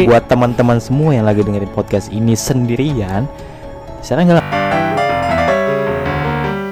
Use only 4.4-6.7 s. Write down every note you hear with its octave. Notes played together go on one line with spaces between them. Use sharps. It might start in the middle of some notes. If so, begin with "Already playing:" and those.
Already playing: G1
G2 D5 F5
E3 E5 G5
C#3
D5 F5
F1
F5
E2 E5
D5 F5
G3 C#5 E5
C#3
E1
D2
A#3
G3